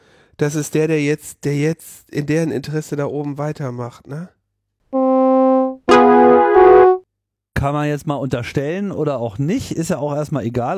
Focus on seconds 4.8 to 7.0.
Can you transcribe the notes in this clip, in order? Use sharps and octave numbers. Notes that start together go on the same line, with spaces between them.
C4
B3 F4 G#4 B4
F#4